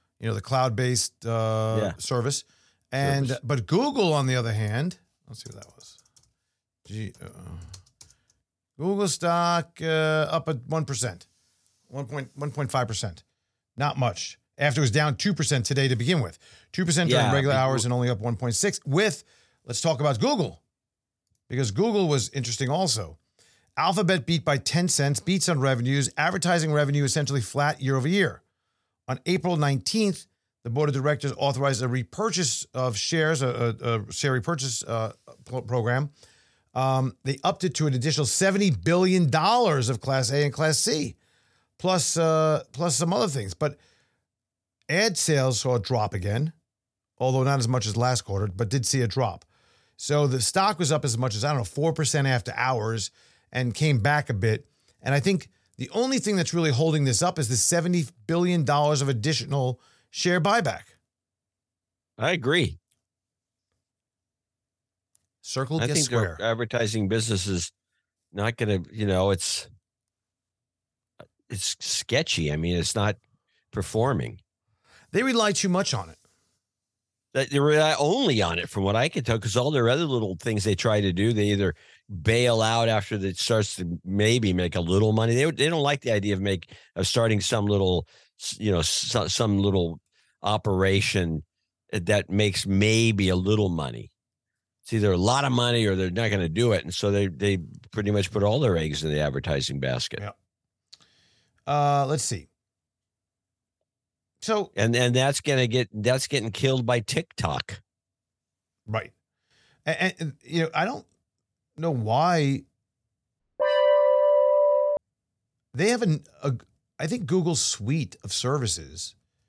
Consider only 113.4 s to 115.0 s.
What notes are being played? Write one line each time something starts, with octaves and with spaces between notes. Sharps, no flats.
C5 D5 B5